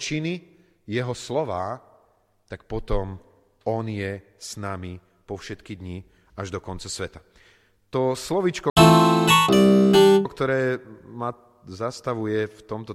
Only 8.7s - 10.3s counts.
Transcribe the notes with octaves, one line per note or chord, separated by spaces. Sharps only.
E3 A3 C4 F4 A4 C5
B4 A5 A#5 C#6
C2 D5
G3 D4